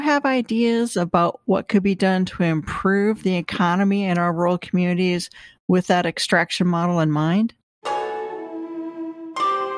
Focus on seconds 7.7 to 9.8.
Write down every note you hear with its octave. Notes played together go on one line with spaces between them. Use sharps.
B2 F#4 A4 C#5 G#5
E4
G4 C5 D5 C6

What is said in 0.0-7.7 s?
have ideas about what could be done to improve the economy in our rural communities with that extraction model in mind?